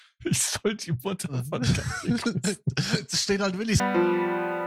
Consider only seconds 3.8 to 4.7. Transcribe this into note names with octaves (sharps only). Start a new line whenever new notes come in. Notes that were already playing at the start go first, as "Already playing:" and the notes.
Already playing: G3 B3
F3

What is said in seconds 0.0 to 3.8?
Ich soll die Mutter von das steht halt wirklich